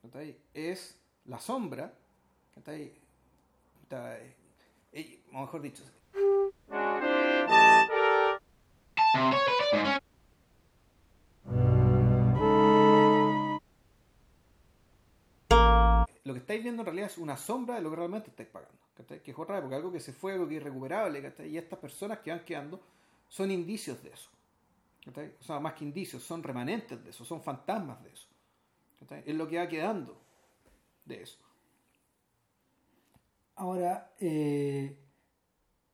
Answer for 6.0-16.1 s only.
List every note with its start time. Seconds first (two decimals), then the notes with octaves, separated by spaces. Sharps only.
6.15 G4
6.70 G#3 C#4 D4 F#4
7.00 C4 D4 E4 F4 G4 C5
7.47 F#2 E3 A3 G4 D#5 A5
7.90 G4 A4 A#4 D5
8.99 A5
9.15 C3
9.33 C#5
9.48 B4
9.60 D5
9.73 G#2
9.84 C#4
11.48 B1 G2 B2
12.41 C#3 G#3 D#4 A4 B5
15.51 A1 A#3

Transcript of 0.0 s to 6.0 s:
es la sombra, eh, eh, o mejor dicho,